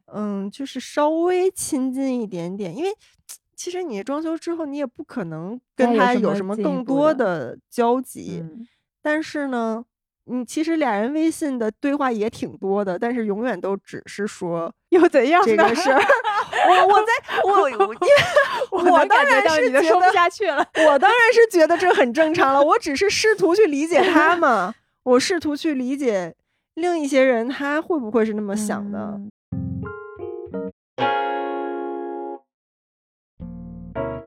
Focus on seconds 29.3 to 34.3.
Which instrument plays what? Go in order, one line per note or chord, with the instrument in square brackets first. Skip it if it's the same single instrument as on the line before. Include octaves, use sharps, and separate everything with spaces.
[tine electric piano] F2 G#2 C3 F3 G3 C4
G#4 A4 C6 F6
F4 F#4 G#4 A#4
F#3 G3 C#4 A#4 D#5
[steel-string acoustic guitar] C#4 F4 G#4 A#4 C5 C#5
[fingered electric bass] D#1 F3 A#3
[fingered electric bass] D2 B2 B3 [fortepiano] C#4 E4 A#4